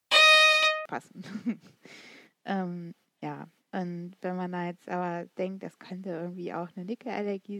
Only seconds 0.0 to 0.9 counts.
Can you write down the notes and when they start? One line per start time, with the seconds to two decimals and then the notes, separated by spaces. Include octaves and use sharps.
0.11 D#5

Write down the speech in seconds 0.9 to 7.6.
passen. ähm, ja, und wenn man da jetzt aber denkt, das könnte irgendwie auch eine Nickelallergie